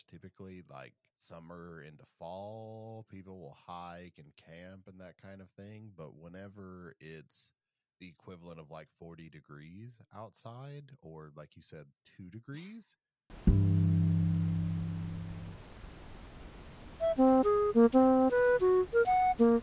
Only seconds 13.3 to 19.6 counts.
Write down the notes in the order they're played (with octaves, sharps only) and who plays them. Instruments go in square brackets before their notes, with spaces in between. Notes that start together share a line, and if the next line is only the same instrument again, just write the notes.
[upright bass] G2 E3
[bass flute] E5
C4
G#4
A#3
C4
B4
F#4
A#4
F#5
A#3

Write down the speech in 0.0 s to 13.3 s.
Typically, like summer into fall, people will hike and camp and that kind of thing. But whenever it's the equivalent of like 40 degrees outside, or like you said, two degrees,